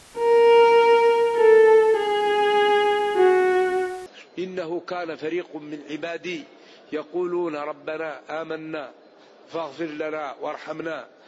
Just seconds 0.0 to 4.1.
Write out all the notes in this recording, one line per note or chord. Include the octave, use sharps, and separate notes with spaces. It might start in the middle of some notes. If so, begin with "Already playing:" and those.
A#4
A4
G#4
F#4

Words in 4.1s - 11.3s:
إنه كان فريق من عبادي يقولون ربنا آمنا فاغفر لنا وارحمنا